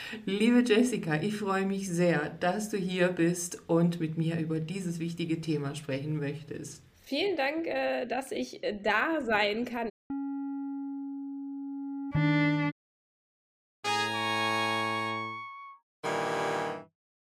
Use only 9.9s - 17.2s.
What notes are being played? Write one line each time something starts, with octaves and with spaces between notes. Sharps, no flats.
C#4
D#3 D4
A2 G#4 G#5 A#5
C#6
G2 A#2 D#3 E3 G3